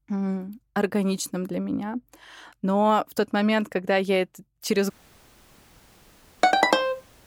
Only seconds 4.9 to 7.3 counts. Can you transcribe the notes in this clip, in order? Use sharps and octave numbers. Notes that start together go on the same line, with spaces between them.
F#5
G5
B5
C5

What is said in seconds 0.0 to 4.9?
органичным для меня. Но в тот момент, когда я это через